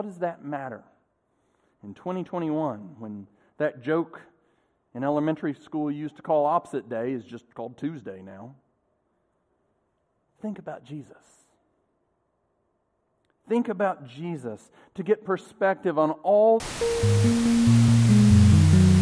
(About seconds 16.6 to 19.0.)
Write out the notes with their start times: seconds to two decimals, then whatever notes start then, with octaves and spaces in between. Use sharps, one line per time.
16.81 A#4
17.03 G#2
17.24 A#3
17.46 A#3
17.67 A#2
17.88 A#2
18.09 G#3
18.30 F#2
18.52 D#3
18.73 F#3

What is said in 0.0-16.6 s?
does that matter? In 2021, when that joke in elementary school used to call opposite day is just called Tuesday now, think about Jesus. Think about Jesus to get perspective on all